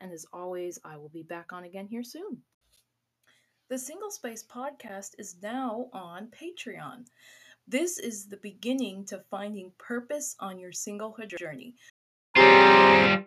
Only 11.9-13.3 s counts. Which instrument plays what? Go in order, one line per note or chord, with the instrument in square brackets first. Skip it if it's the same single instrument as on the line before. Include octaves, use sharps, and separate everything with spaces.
[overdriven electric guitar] G3 F4 [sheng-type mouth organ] C4 G#4 C5 [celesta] G4 C#5 [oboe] A#5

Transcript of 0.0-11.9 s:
And as always, I will be back on again here soon. The Single Space podcast is now on Patreon. This is the beginning to finding purpose on your singlehood journey